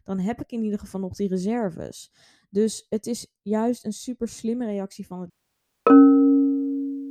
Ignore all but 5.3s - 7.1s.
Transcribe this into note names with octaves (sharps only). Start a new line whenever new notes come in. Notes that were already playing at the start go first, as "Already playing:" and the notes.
C#4 A#4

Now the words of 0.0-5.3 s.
dan heb ik in ieder geval nog die reserves. Dus het is juist een super slimme reactie van het